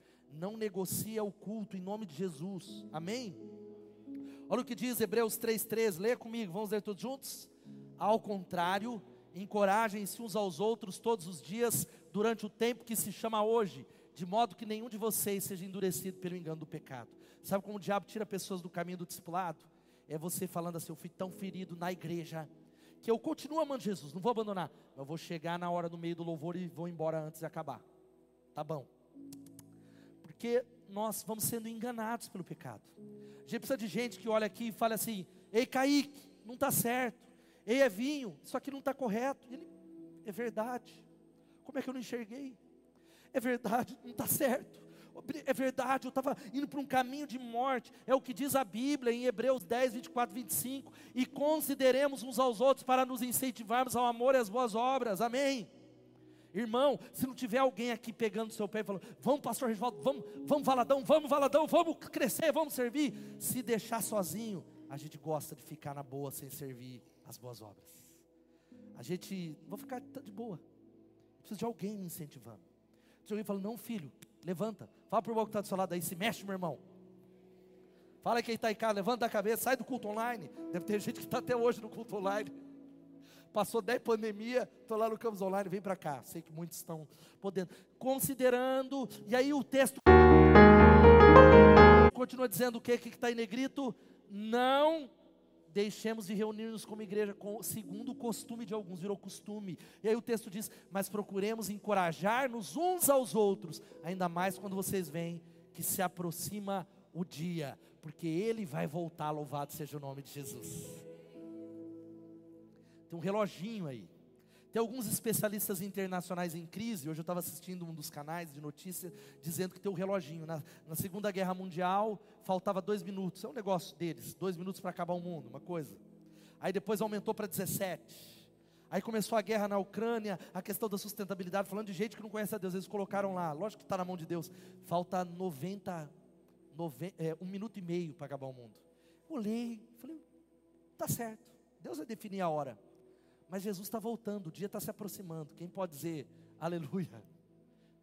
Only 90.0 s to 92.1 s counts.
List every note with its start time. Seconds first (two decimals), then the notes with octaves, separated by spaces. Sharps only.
90.06 D#2 F#4
90.31 D#3
90.55 G#3 G#4
90.80 D#2
91.04 D#2 A#4
91.20 G#4
91.28 D#3
91.36 C5
91.52 G#3 A#4
91.76 D#2 G#4